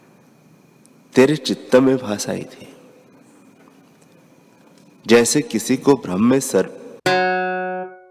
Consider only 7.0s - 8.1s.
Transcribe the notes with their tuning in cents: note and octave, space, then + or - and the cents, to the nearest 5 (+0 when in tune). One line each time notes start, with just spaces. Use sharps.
F#3 -10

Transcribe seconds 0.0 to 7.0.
तेरे चित्त में भाषाई थी। जैसे किसी को भ्रम में सर्प